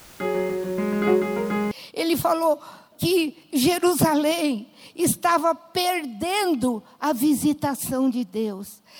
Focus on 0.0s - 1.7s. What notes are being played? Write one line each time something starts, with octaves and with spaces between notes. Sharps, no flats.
F#3 G#4
F#3
F#3
F#3
G#3
G#3
G#4
F#3 F#4
F#3 G#4
G#3 A#4
G#3 G#4